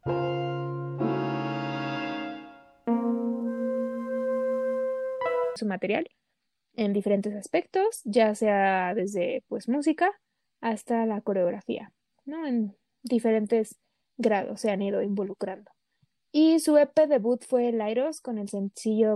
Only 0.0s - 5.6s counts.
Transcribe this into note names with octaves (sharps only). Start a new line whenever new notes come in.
C#3 F4 A#4 C5 F5
D#3 A3 C#4 E4 F#4 F5
A#3 C4
C5
B4 E5 B5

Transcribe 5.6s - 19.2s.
su material en diferentes aspectos, ya sea desde pues música hasta la coreografía, ¿no? En diferentes grados se han ido involucrando. Y su EP debut fue Lyros con el sencillo